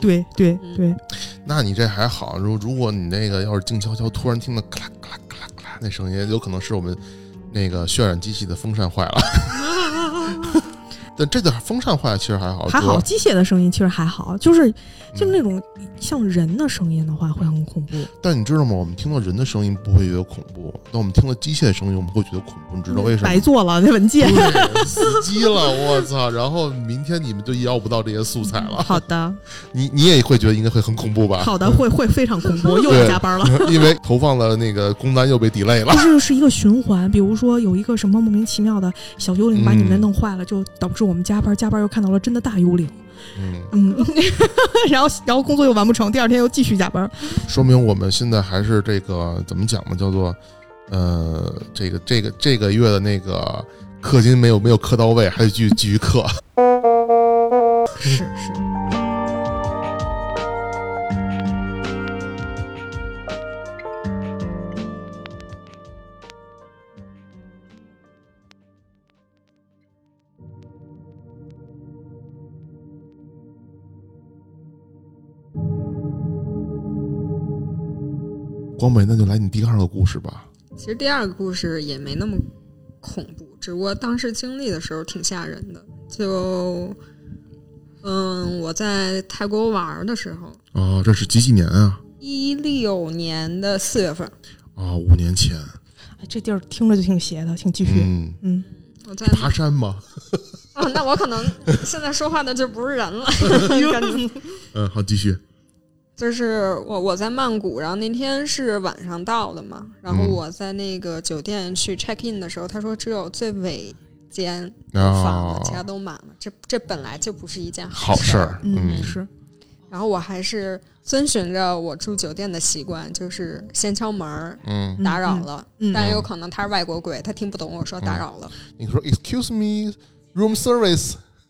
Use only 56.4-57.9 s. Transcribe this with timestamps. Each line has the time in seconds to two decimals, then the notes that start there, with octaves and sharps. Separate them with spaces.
56.57 B3
56.84 A#3
57.09 A#3
57.51 B3
57.60 A#3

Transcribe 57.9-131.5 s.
是是。光美，那就来你第二个故事吧。其实第二个故事也没那么恐怖，只不过当时经历的时候挺吓人的。就，嗯，我在泰国玩的时候，哦，这是几几年啊？一六年的四月份，啊、五年前。哎这地儿听着就挺邪的，请继续。嗯嗯我在爬山吗？哦，那我可能现在说话的就不是人了，嗯，好，继续。就是我我在曼谷，然后那天是晚上到的嘛，然后嗯。我在那个酒店去 check in 的时候，他说只有最尾 间房了，其他都满了。这这本来就不是一件好事事儿，嗯。是，然后我还是遵循着我住酒店的习惯，就是先敲门儿嗯，打扰了，但有可能他是外国鬼，他听不懂我说打扰了。你说 Excuse me, room service，